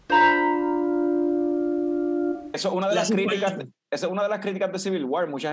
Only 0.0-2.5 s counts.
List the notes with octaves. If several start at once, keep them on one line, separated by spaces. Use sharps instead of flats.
D4 F4 C5 A#5 B5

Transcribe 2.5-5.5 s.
eso es una de La las críticas, esa es una de las críticas de Civil War. Mucha